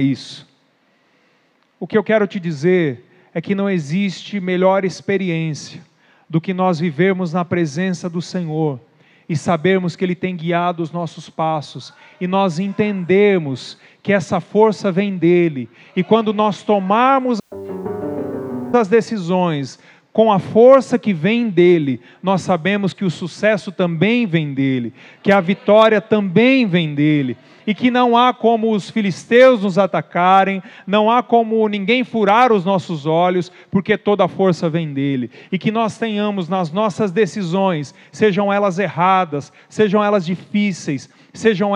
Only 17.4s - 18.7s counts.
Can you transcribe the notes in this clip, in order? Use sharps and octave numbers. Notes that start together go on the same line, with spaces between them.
G2 G3
F#2 F#3
G#2 G#3
D3 D4
C3 C4
C3 C4
B2 B3